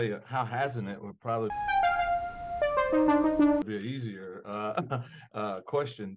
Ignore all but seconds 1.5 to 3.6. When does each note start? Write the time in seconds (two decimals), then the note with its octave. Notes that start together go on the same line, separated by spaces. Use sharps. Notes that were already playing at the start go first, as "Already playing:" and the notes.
Already playing: G#5
1.68 G5
1.83 F5
1.99 F5
2.62 D5
2.77 C5
2.93 D#4
3.08 D4
3.24 D#4
3.39 D4